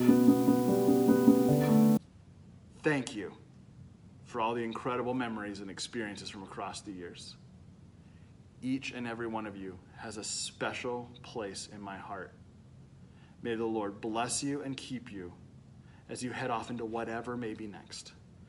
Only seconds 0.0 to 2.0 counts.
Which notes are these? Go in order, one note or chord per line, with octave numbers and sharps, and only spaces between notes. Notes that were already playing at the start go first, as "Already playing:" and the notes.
Already playing: B2
B3
B3
B3
G3
B3
B3
B3
D3
A3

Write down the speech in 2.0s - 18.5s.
Thank you for all the incredible memories and experiences from across the years. Each and every one of you has a special place in my heart. May the Lord bless you and keep you as you head off into whatever may be next.